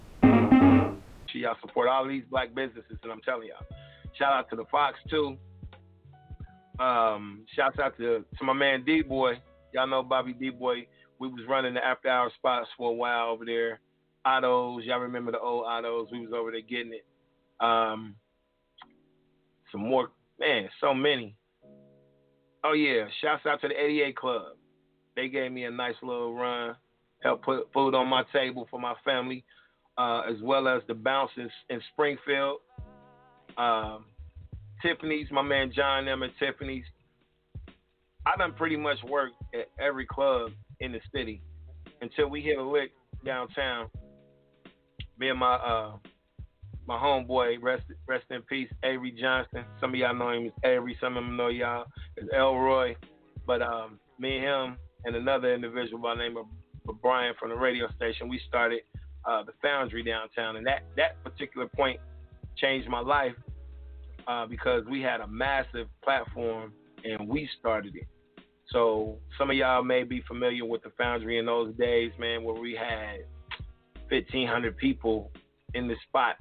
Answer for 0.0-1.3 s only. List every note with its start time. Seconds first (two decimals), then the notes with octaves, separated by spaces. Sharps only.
0.23 G#2 C4
0.33 A#3
0.52 C4
0.61 G2 C#4
0.71 C4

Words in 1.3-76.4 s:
sure y'all support all these black businesses, and I'm telling y'all. Shout out to the Fox too. Um, shouts out to to my man D Boy. Y'all know Bobby D Boy. We was running the after hour spots for a while over there. Autos, y'all remember the old autos? We was over there getting it. Um, some more, man, so many. Oh yeah, shouts out to the 88 Club. They gave me a nice little run help put food on my table for my family, uh, as well as the bounces in Springfield. Um, Tiffany's, my man John them at Tiffany's. I done pretty much worked at every club in the city until we hit a lick downtown. Me and my uh, my homeboy, rest rest in peace, Avery Johnston. Some of y'all know him as Avery, some of them know y'all as Elroy. But um, me and him and another individual by the name of with Brian from the radio station, we started uh, the Foundry downtown, and that that particular point changed my life uh, because we had a massive platform and we started it. So some of y'all may be familiar with the Foundry in those days, man, where we had 1,500 people in the spot